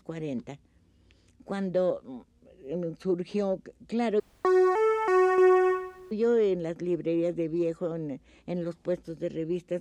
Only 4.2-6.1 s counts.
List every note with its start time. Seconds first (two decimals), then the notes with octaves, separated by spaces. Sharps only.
4.45 F#4
4.75 A4
5.08 F#4
5.38 F#4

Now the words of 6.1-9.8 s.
yo en las librerías de viejo, en, los puestos de revistas,